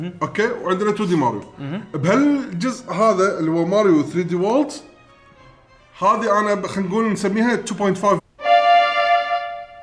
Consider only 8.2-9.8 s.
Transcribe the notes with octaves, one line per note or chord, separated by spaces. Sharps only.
D5 F5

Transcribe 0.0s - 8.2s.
okay وعندنا 2D ماريو. بهالجزء هذا اللي هو Mario 3D World هذه أنا ب- خلينا نقول نسميها 2.5